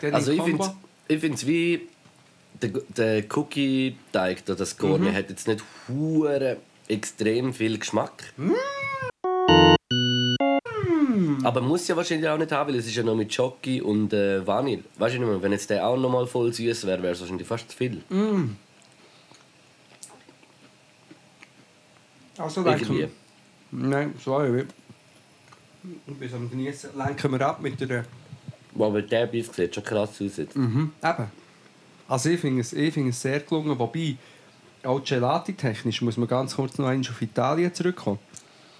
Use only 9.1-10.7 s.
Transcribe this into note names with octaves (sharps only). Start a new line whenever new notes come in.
F#4
F2 D#3 F4 A4 A#5 F#6
B2 F#6
C#4 F5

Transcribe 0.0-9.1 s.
Der Also ich finde ich find's wie der, der Cookie-Teig, oder das Gorne, hat jetzt nicht hure extrem viel Geschmack.